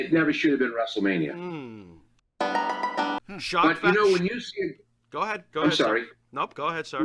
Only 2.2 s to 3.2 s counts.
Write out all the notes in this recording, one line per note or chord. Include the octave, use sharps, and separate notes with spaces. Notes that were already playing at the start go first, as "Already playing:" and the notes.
G3 B3 D4
A#5
B5
B5
G3 B3 D4 A#5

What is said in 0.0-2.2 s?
it never should have been WrestleMania.